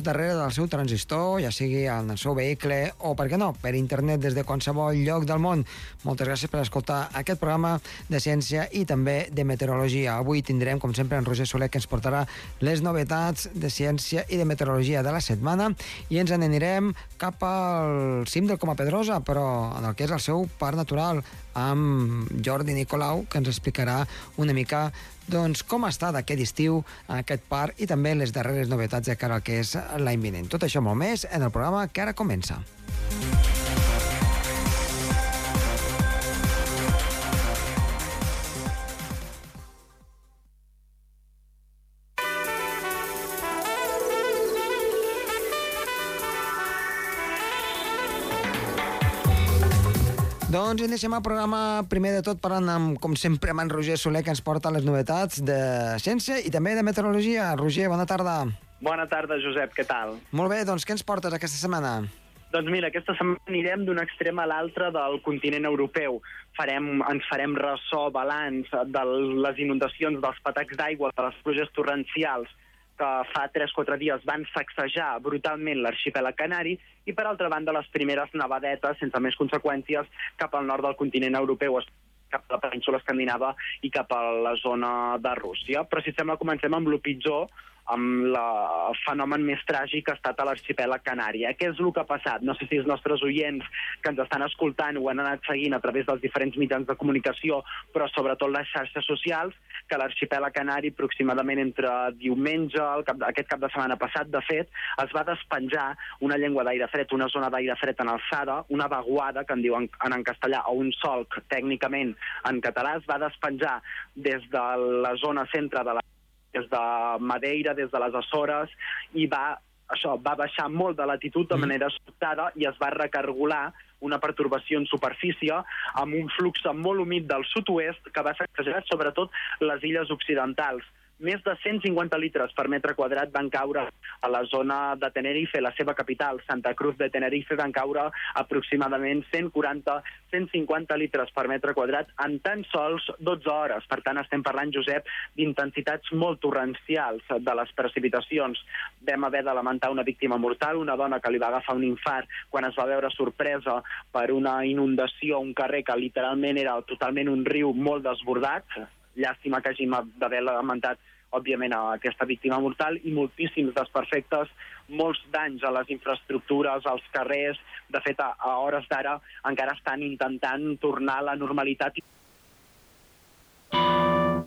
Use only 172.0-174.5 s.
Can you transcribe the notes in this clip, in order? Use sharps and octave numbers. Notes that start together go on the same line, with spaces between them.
E2 F3 D5 B5